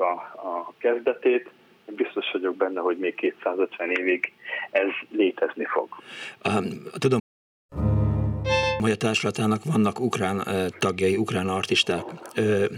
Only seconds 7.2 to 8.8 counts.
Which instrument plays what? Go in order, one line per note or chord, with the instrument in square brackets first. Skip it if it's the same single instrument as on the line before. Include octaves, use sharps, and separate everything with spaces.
[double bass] D2 G#2
[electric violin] C5 A5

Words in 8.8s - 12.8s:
hogy a társulatának vannak ukrán tagjai, ukrán artisták.